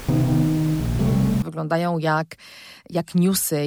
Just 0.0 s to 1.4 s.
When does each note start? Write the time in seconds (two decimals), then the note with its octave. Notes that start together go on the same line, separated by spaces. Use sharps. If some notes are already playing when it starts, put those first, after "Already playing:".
0.08 C3 D#3 B3
0.24 D#3
0.79 A#1
0.99 F1 C3 G3 A3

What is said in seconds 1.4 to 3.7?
wyglądają jak, jak newsy,